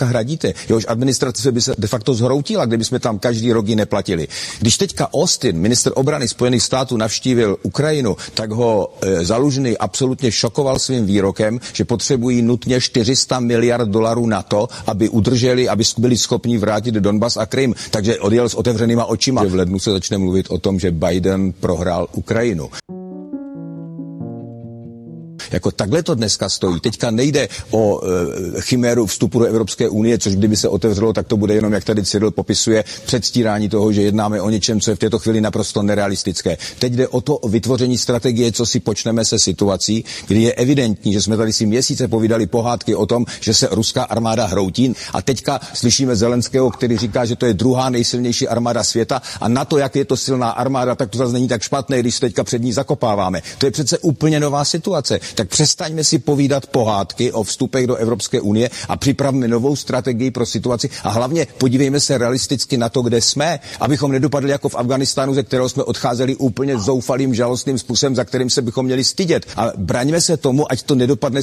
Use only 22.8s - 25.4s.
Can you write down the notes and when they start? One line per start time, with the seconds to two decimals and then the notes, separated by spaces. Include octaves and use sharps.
22.89 F#3
23.11 D4
23.33 C#4
23.55 E3
23.76 E3
23.98 C#4
24.20 A#2
24.42 A#2
24.63 A#2
24.85 A#2
25.06 E3